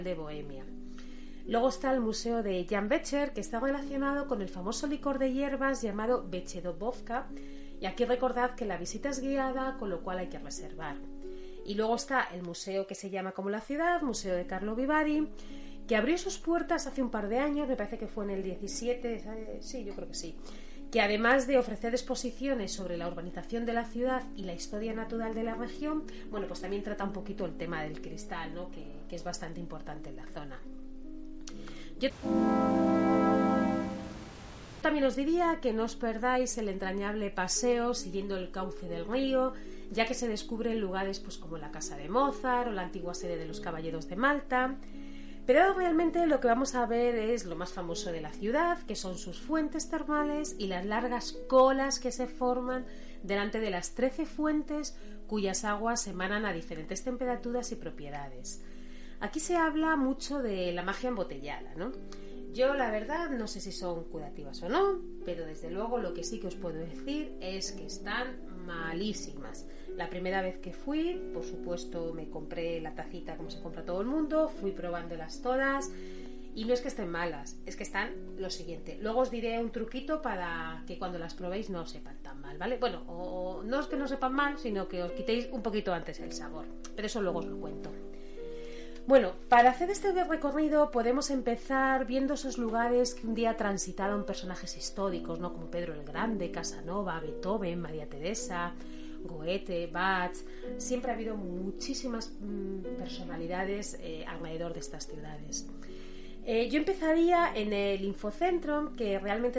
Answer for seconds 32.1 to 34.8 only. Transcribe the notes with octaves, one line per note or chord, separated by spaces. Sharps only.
A2 G3 A3 C4 D#4 E4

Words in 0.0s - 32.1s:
de Bohemia. Luego está el Museo de Jan Becher, que está relacionado con el famoso licor de hierbas llamado Bechedobovka, y aquí recordad que la visita es guiada, con lo cual hay que reservar. Y luego está el museo que se llama como la ciudad, Museo de Carlo Vivari, que abrió sus puertas hace un par de años, me parece que fue en el 17, eh, sí, yo creo que sí, que además de ofrecer exposiciones sobre la urbanización de la ciudad y la historia natural de la región, bueno, pues también trata un poquito el tema del cristal, ¿no? que, que es bastante importante en la zona. Yo